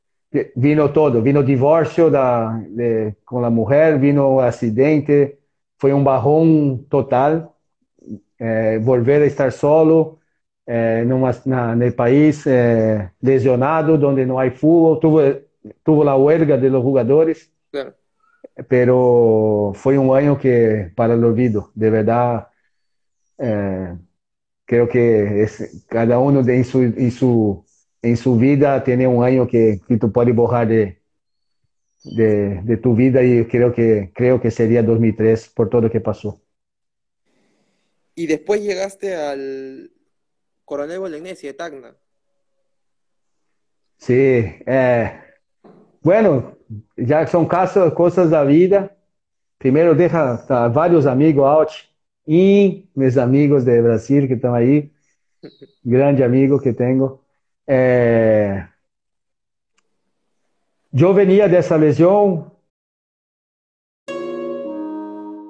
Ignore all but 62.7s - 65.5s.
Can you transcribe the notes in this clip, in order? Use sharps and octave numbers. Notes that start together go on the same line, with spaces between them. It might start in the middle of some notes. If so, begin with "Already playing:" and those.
E2 F4 C#5
G#2 D#4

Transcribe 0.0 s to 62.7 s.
vino todo, vino divórcio da de, com a mulher, vino o acidente, foi um barrão total. É, volver a estar solo é, numa, na, no país é, lesionado, onde não há futebol, tuvo, tuvo a huelga de los jugadores. pero fue un año que para el olvido, de verdad, eh, creo que es, cada uno de, en, su, en, su, en su vida tiene un año que, que tú puedes borrar de, de, de, tu vida y creo que, creo que sería 2003 por todo lo que pasó. Y después llegaste al Coronel Bolognesi de Tacna. Sí, eh, bueno, ya son casos, cosas da vida. Primeiro, deixa tá, vários amigos out e meus amigos de Brasil que estão aí. Grande amigo que tenho. É... Eu venia dessa lesão,